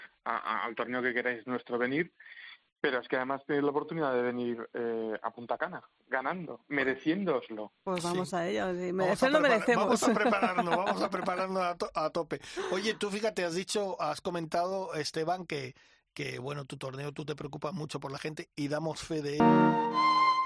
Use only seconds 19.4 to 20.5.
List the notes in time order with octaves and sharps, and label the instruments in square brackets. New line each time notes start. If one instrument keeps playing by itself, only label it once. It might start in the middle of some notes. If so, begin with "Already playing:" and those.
Already playing: [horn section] D#3 F#3 A#3 [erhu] A#5
[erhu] C6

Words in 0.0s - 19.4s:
al torneo que queráis nuestro venir Pero es que además tenéis la oportunidad de venir eh, a Punta Cana, ganando, mereciéndoslo. Pues vamos Sí. a ello. sí, Merecerlo merecemos. Vamos a prepararnos, vamos a prepararnos a, to- a tope. Oye, tú fíjate, has dicho, has comentado, Esteban, que, que bueno, tu torneo, tú te preocupas mucho por la gente y damos fe de